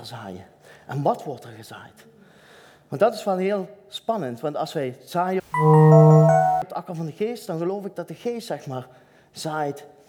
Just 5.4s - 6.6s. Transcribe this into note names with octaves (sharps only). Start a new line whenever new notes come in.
D#3 B5
A#5
E5
E5
F#5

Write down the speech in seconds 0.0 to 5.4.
er zaaien? En wat wordt er gezaaid? Want dat is wel heel spannend. Want als wij zaaien